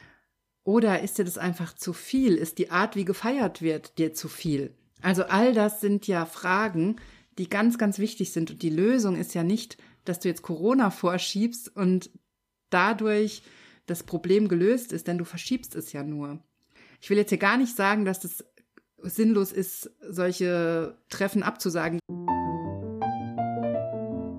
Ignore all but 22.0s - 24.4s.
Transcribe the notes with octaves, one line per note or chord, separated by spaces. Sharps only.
F3
F2 A5
E3
G2
A3
A#2 G5
A#2
A#2 F5
A#3
D5
A#2 E5
A3
F2